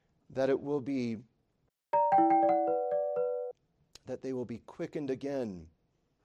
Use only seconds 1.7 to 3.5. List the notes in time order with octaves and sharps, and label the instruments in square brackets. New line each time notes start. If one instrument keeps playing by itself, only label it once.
[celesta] D5 A#5
G5
E4
G5
D5
F#5
B4
D5
B4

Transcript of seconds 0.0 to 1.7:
that it will be,